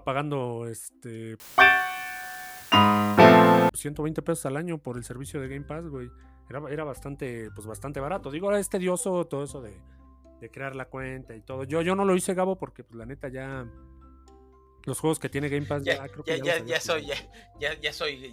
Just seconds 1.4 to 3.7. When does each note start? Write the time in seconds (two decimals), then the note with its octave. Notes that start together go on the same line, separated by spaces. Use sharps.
1.58 F#5 C#6 G6 A6 D7 E7
2.72 G#2 B5 D#6 F7
3.17 A#2 F3 A3 B3 C4